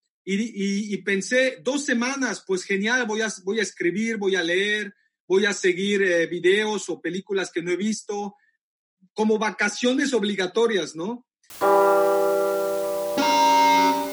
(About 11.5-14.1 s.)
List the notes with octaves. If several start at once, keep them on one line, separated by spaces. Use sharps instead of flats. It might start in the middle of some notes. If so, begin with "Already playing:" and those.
E3 G3 D6
C#4 A#5